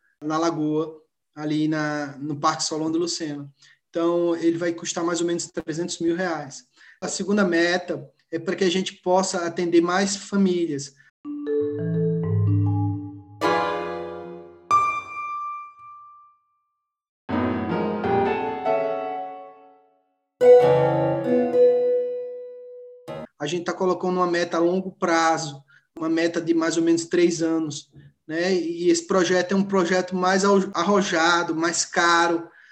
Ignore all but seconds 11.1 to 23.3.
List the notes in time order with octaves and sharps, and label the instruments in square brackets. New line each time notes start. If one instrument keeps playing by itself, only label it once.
[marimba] D4
A4
A2
E3
A4
G#2
D4
G#5
[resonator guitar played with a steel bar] F2 F4 G#4 B4 D5
[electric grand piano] D6
[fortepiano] F#2 A2 B3 D#4
F3 G#3 A#4 D#5
A#1 F2 C3 G3 G#4 G5
G#4 A4 F#5 A5
C#4 A4 E5 F#5
[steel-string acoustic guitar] B4 F5 F#5
F2 C#3 E3 C4 C#4
B3 F4
B4
D#2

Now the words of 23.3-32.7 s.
a gente está colocando uma meta a longo prazo, uma meta de mais ou menos três anos. Né? E esse projeto é um projeto mais arrojado, mais caro,